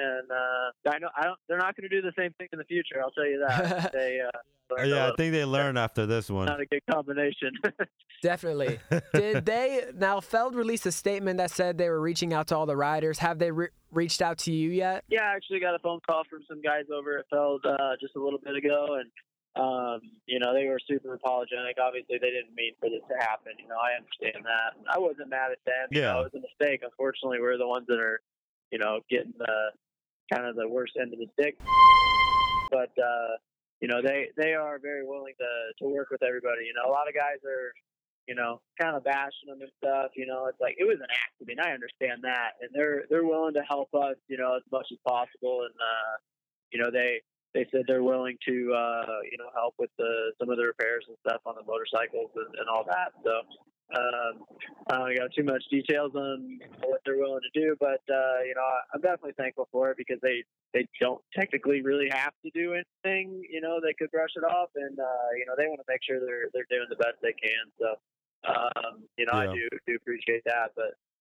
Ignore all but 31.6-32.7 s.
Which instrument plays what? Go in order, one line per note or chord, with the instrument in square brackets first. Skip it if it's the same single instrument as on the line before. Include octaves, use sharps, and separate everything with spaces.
[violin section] C6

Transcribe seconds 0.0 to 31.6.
And uh, I know I don't. They're not going to do the same thing in the future. I'll tell you that. they uh, yeah. I think they learned after this one. not a good combination. Definitely. Did they now Feld released a statement that said they were reaching out to all the riders? Have they re- reached out to you yet? Yeah, I actually got a phone call from some guys over at Feld uh, just a little bit ago, and um, you know they were super apologetic. Obviously, they didn't mean for this to happen. You know, I understand that. I wasn't mad at them. You Yeah. know, it was a mistake. Unfortunately, we're the ones that are, you know, getting the kind of the worst end of the stick.